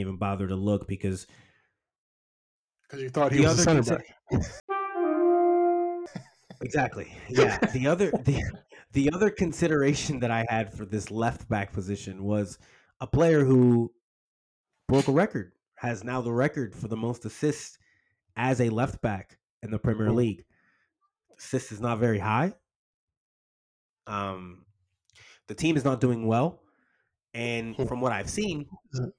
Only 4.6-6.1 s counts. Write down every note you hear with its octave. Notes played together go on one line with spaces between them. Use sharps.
G4
F4
D#4
F4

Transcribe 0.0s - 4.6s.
even bother to look because because you thought he the was a center back.